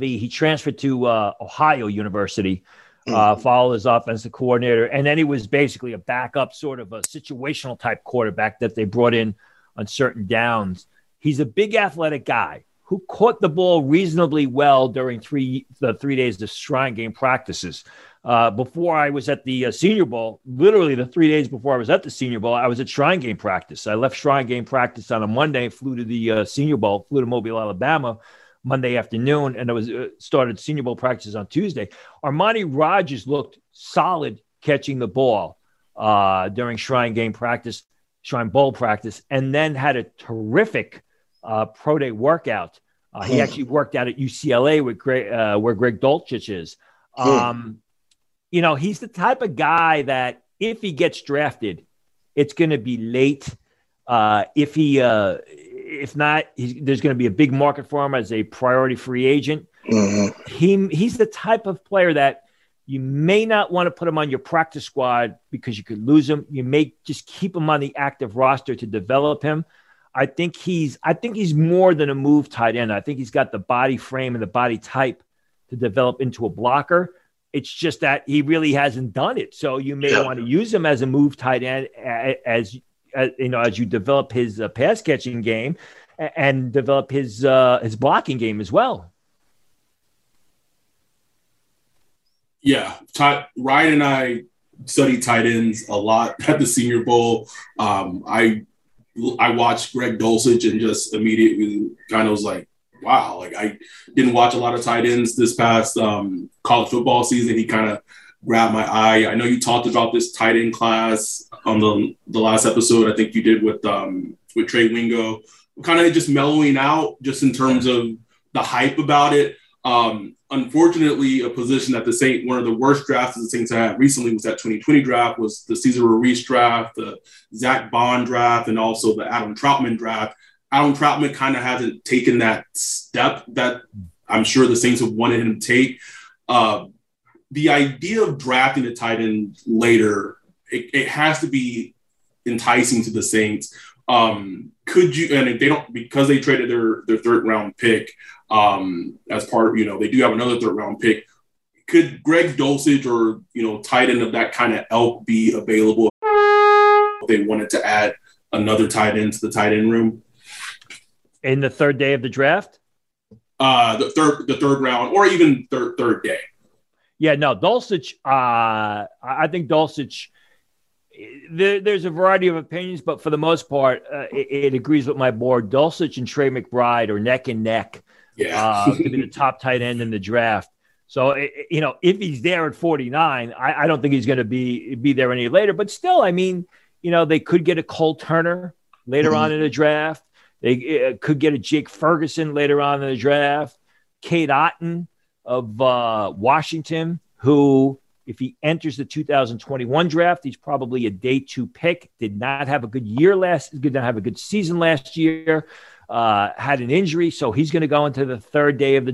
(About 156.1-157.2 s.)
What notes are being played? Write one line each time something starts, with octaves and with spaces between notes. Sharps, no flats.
G#4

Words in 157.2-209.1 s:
if they wanted to add another tight end to the tight end room? In the third day of the draft? Uh, the third, the third round, or even third, third day. Yeah, no, Dulcich, uh, I think Dulcich, there, there's a variety of opinions, but for the most part, uh, it, it, agrees with my board. Dulcich and Trey McBride are neck and neck yeah. uh, to be the top tight end in the draft. So, you know, if he's there at 49, I, I don't think he's going to be be there any later. But still, I mean, you know, they could get a Cole Turner later mm-hmm. on in the draft. They uh, could get a Jake Ferguson later on in the draft. Cade Otton of uh, Washington, who, if he enters the 2021 draft, he's probably a day two pick. Did not have a good year last, did not have a good season last year uh, had an injury, so he's going to go into the third day of the